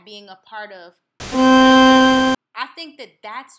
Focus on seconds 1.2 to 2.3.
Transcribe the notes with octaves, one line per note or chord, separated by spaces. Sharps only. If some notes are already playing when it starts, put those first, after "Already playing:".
C4 G6